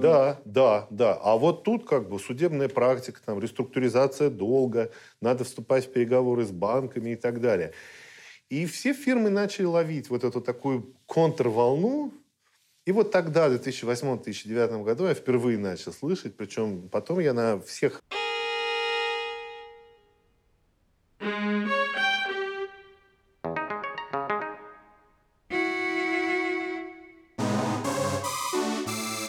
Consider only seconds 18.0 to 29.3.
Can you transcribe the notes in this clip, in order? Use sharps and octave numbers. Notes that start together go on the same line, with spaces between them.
G#4 A#4
G#3
C#5
G5
G4
E2
D#4
G#3
C#5
A#5
C#3
G#3
D#4
E4 F#4
A2 C3 G#3 B3 D#4
G2 C#3 C5 C#5
B5 C6 D6 D#6
A3 D4 F#4
A2 D6 E6 C7